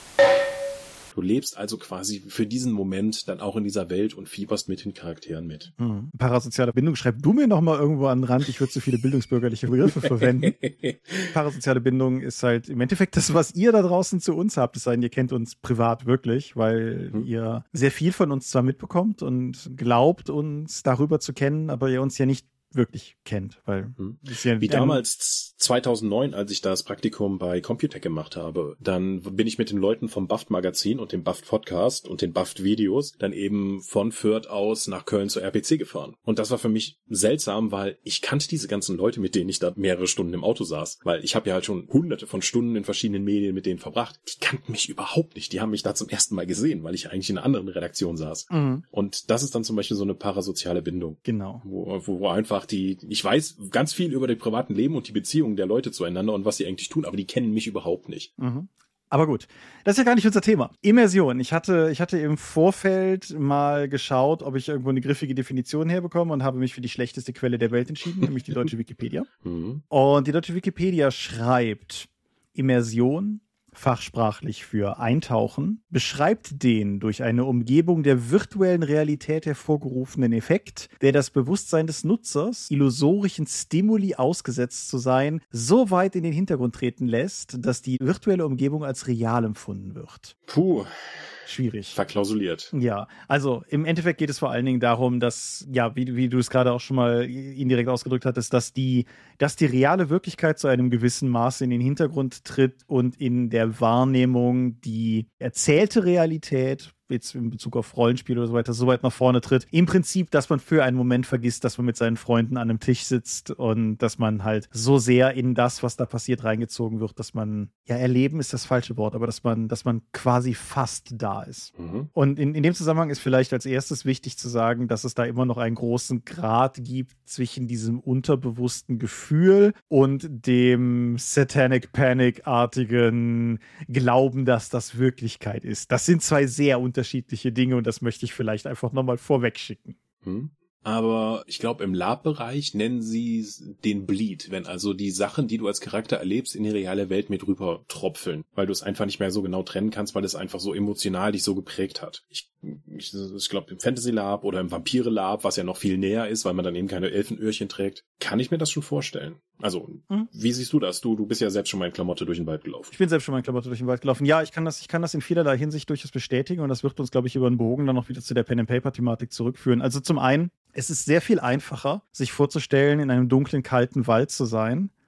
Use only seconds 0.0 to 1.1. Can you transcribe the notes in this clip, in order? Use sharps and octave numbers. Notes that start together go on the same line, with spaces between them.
C#5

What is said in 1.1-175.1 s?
Du lebst also quasi für diesen Moment dann auch in dieser Welt und fieberst mit den Charakteren mit. Hm. Parasoziale Bindung, schreib du mir noch mal irgendwo an den Rand, ich würde zu viele bildungsbürgerliche Begriffe verwenden. Parasoziale Bindung ist halt im Endeffekt das, was ihr da draußen zu uns habt, es sei denn, ihr kennt uns privat wirklich, weil hm. ihr sehr viel von uns zwar mitbekommt und glaubt, uns darüber zu kennen, aber ihr uns ja nicht wirklich kennt, weil hm. ja wie damals 2009, als ich das Praktikum bei Computec gemacht habe, dann bin ich mit den Leuten vom Buffed Magazin und dem Buffed Podcast und den Buffed Videos dann eben von Fürth aus nach Köln zur RPC gefahren. Und das war für mich seltsam, weil ich kannte diese ganzen Leute, mit denen ich da mehrere Stunden im Auto saß, weil ich habe ja halt schon hunderte von Stunden in verschiedenen Medien mit denen verbracht. Die kannten mich überhaupt nicht. Die haben mich da zum ersten Mal gesehen, weil ich eigentlich in einer anderen Redaktion saß. Mhm. Und das ist dann zum Beispiel so eine parasoziale Bindung. Genau. Wo, wo, wo einfach die, ich weiß ganz viel über die privaten Leben und die Beziehungen der Leute zueinander und was sie eigentlich tun, aber die kennen mich überhaupt nicht. Mhm. Aber gut, das ist ja gar nicht unser Thema. Immersion. Ich hatte, ich hatte im Vorfeld mal geschaut, ob ich irgendwo eine griffige Definition herbekomme und habe mich für die schlechteste Quelle der Welt entschieden, nämlich die deutsche Wikipedia. Mhm. Und die deutsche Wikipedia schreibt, Immersion fachsprachlich für Eintauchen, beschreibt den durch eine Umgebung der virtuellen Realität hervorgerufenen Effekt, der das Bewusstsein des Nutzers illusorischen Stimuli ausgesetzt zu sein, so weit in den Hintergrund treten lässt, dass die virtuelle Umgebung als real empfunden wird. Puh schwierig. Verklausuliert. Ja, also im Endeffekt geht es vor allen Dingen darum, dass, ja, wie, wie du es gerade auch schon mal indirekt ausgedrückt hattest, dass die, dass die reale Wirklichkeit zu einem gewissen Maße in den Hintergrund tritt und in der Wahrnehmung die erzählte Realität jetzt in Bezug auf Rollenspiel oder so weiter, so weit nach vorne tritt. Im Prinzip, dass man für einen Moment vergisst, dass man mit seinen Freunden an einem Tisch sitzt und dass man halt so sehr in das, was da passiert, reingezogen wird, dass man, ja, erleben ist das falsche Wort, aber dass man, dass man quasi fast da ist. Mhm. Und in, in dem Zusammenhang ist vielleicht als erstes wichtig zu sagen, dass es da immer noch einen großen Grad gibt zwischen diesem unterbewussten Gefühl und dem Satanic Panic-artigen Glauben, dass das Wirklichkeit ist. Das sind zwei sehr unterschiedliche unterschiedliche Dinge und das möchte ich vielleicht einfach nochmal vorweg schicken. Hm. Aber ich glaube, im Lab-Bereich nennen sie den Bleed, wenn also die Sachen, die du als Charakter erlebst, in die reale Welt mit rüber tropfeln, weil du es einfach nicht mehr so genau trennen kannst, weil es einfach so emotional dich so geprägt hat. Ich, ich, ich glaube, im Fantasy Lab oder im Vampire Lab, was ja noch viel näher ist, weil man dann eben keine Elfenöhrchen trägt, kann ich mir das schon vorstellen. Also, mhm. wie siehst du das? Du, du bist ja selbst schon mal in Klamotte durch den Wald gelaufen. Ich bin selbst schon mal in Klamotte durch den Wald gelaufen. Ja, ich kann das, ich kann das in vielerlei Hinsicht durchaus bestätigen und das wird uns, glaube ich, über den Bogen dann noch wieder zu der Pen and Paper Thematik zurückführen. Also zum einen, es ist sehr viel einfacher, sich vorzustellen, in einem dunklen, kalten Wald zu sein,